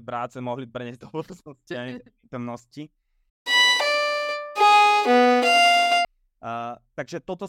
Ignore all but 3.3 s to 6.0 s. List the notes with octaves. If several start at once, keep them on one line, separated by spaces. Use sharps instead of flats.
B5
D5
G#4
B3
F5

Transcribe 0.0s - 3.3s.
práce mohli preniesť do budúcnosti a temnosti.